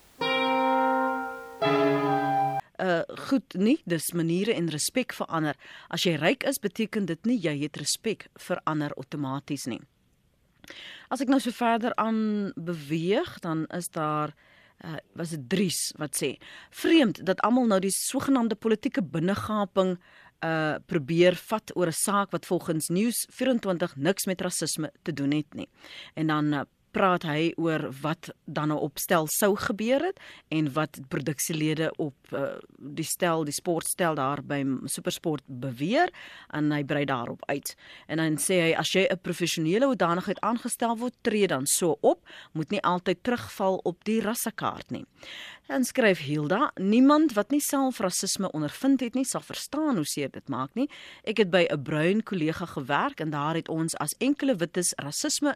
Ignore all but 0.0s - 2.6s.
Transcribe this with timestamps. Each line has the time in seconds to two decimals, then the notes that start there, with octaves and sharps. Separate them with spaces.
0.21 C4 A#4
1.62 C#3 G#4 E5
2.07 G5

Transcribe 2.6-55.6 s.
uh goed nie, dis maniere en respek vir ander. As jy ryk is, beteken dit nie jy het respek vir ander outomaties nie. As ek nou so verder aan beweeg, dan is daar uh was dit Dries wat sê: "Vreemd dat almal nou die sogenaamde politieke binnengaping uh probeer vat oor 'n saak wat volgens News 24 niks met rasisme te doen het nie. En dan uh, praat hy oor wat dan nou op stel sou gebeur het en wat produksielede op uh, die stel die sportstel daar by Supersport beweer en hy brei daarop uit. En dan sê hy as jy 'n professionele hoedanigheid aangestel word, tree dan so op, moet nie altyd terugval op die rassekaart nie. En skryf Hilda, niemand wat nie self rasisme ondervind het nie, sal verstaan hoe seer dit maak nie. Ek het by 'n bruin kollega gewerk en daar het ons as enkele wites rasisme